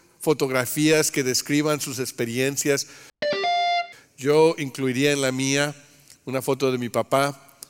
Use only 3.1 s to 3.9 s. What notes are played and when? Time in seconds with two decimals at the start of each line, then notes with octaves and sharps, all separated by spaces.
3.23 D5
3.33 G4
3.44 F5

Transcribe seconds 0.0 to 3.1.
fotografías que describan sus experiencias.